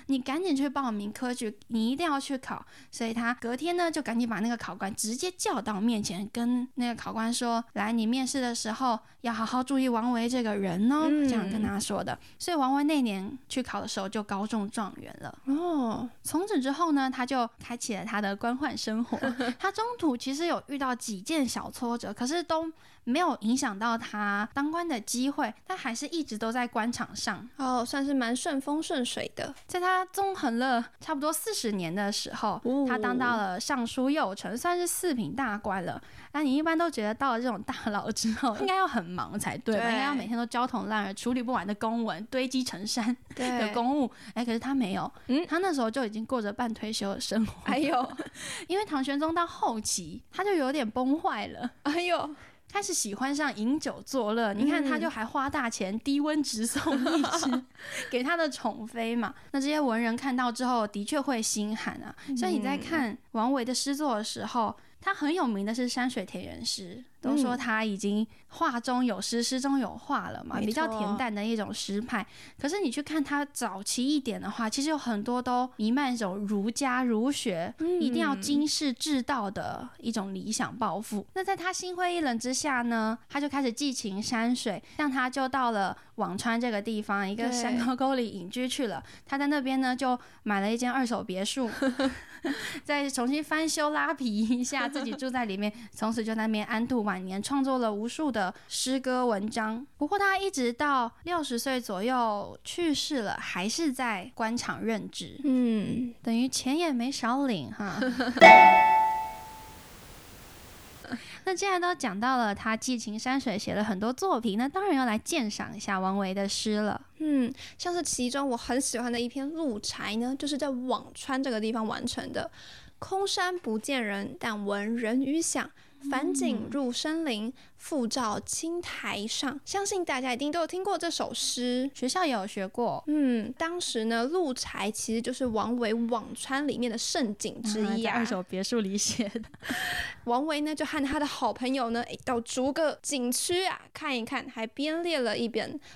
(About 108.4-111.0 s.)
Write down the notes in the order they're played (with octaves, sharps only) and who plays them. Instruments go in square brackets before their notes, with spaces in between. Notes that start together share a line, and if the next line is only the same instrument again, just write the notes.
[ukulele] E5 F#5 A5